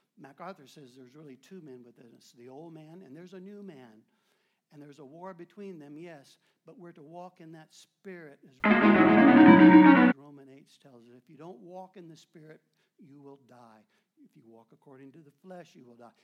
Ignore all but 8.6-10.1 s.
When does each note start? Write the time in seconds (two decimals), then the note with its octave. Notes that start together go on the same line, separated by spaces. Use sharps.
8.65 G#3
8.70 A#3 F#4
8.83 G#3 E4
8.95 F#3 D#4
9.09 G#3 E4
9.18 A#3
9.21 C#4
9.28 B3
9.37 D#4
9.48 F#3 E4
9.60 D#4
9.73 D#4
9.86 C#4
9.97 B3